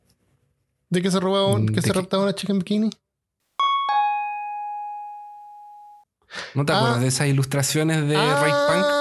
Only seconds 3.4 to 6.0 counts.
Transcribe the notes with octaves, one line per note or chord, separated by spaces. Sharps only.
C#6
G#5